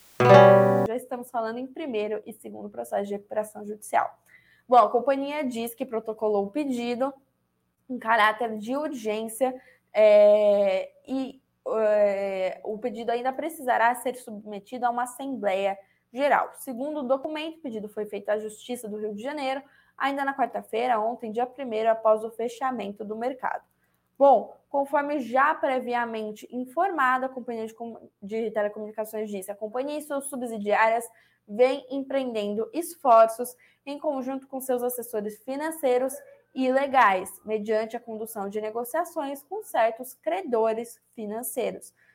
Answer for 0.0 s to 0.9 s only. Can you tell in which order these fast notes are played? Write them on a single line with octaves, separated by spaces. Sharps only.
B2 B3 G3 C#4